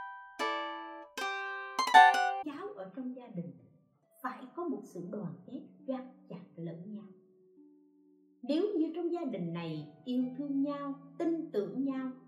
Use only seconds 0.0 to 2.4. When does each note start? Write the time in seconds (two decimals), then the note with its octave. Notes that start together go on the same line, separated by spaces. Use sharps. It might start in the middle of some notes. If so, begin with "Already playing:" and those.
Already playing: G5 B5
0.39 E4 A4 D5
1.17 G4 C5
1.79 C6
1.87 B5
1.94 G4 C5 F#5 A5
2.14 F#5